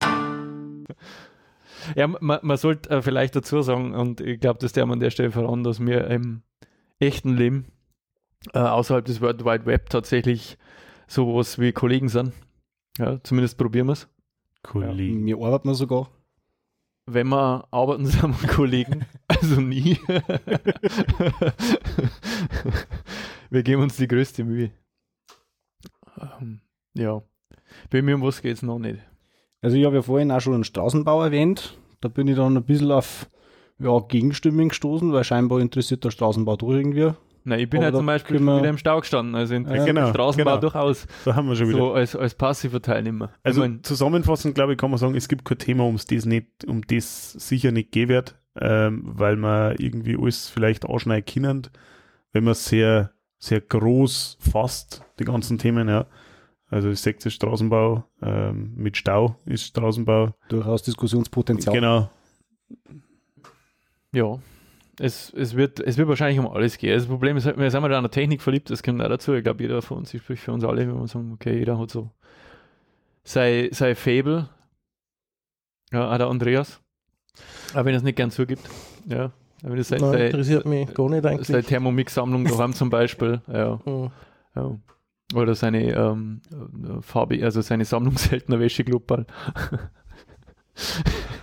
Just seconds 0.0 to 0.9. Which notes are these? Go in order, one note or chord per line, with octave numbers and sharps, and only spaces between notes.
D3 A3 D4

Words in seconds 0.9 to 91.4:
Ja, man, man sollte äh, vielleicht dazu sagen, und ich glaube, das der an der Stelle voran, dass wir im echten Leben äh, außerhalb des World Wide Web tatsächlich sowas wie Kollegen sind. Ja, zumindest probieren wir es. Kollegen. Mir arbeiten wir sogar. Wenn wir arbeiten, sind wir Kollegen. Also nie. Wir geben uns die größte Mühe. Ähm, ja. Bei mir um was geht's noch nicht. Also ich habe ja vorhin auch schon einen Straßenbau erwähnt. Da bin ich dann ein bisschen auf ja, Gegenstimmen gestoßen, weil scheinbar interessiert der Straßenbau doch irgendwie. Nein, ich bin Aber halt zum Beispiel wir- wieder im Stau gestanden. Also interessiert genau, den Straßenbau genau. durchaus. Da haben wir schon wieder. So als, als passiver Teilnehmer. Also ich mein, zusammenfassend, glaube ich, kann man sagen, es gibt kein Thema, ums das nicht, um das sicher nicht gehen wird, ähm, weil man irgendwie alles vielleicht anschneiden können, wenn man sehr, sehr groß fasst, die ganzen Themen, ja. Also ich Straßenbau, ähm, mit Stau ist Straßenbau. Durchaus Diskussionspotenzial. Genau. ja. Es, es, wird, es wird wahrscheinlich um alles gehen. Das Problem ist halt, wir sind halt an der Technik verliebt, das kommt auch dazu. Ich glaube, jeder von uns, ich spreche für uns alle, wenn wir sagen, okay, jeder hat so sei, sei Fable. Ja, auch der Andreas. Auch wenn er es nicht gern zugibt. Ja. Seine, Nein, seine, interessiert mich gar nicht seine eigentlich. Thermomix-Sammlung daheim zum Beispiel. Ja, Hm. ja. Oder seine ähm, äh, Farbe, also seine Sammlung seltener Wäscheklubberl.